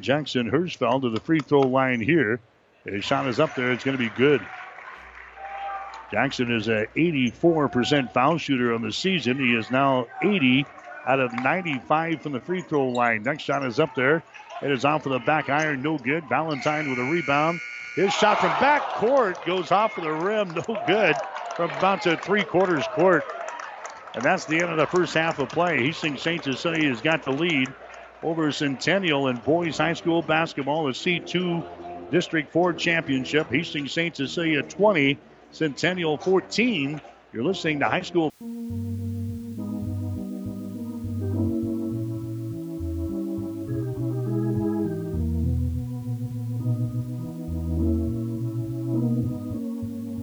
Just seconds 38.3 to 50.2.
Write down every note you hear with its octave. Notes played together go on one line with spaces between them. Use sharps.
A#3
G2
A#3
G#2
G#3 B3 D#4
G2
G3
G#2
A#3
G2
G4
A#3 C#4 E4
G#2
A#2
A#2
E3
E2
G3
G#2
B2 E4 G#4
D#4 G4
B2 C#4 E4
D#4 G4
G#3 E4 G#4
G#2 E4 G#4
E3 D#4 G4
E2 A#3
B2 B3
B2
A#2
A#2
B2 B3 D#4
B2
E3
E2
A#3 C#4 E4
A#2
B2
B2
A#3 B3 D#4
G#2 B3 D#4
A#3 C#4
G#2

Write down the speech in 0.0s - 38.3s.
Jackson Hirschfeld to the free throw line here. His shot is up there. It's going to be good. Jackson is a 84% foul shooter on the season. He is now 80 out of 95 from the free throw line. Next shot is up there. It is off of the back iron. No good. Valentine with a rebound. His shot from back court goes off of the rim. No good. From about to three quarters court. And that's the end of the first half of play. Hastings St. Cecilia has got the lead over Centennial in boys high school basketball. The C2 District 4 Championship. Hastings St. Cecilia 20, Centennial 14. You're listening to high school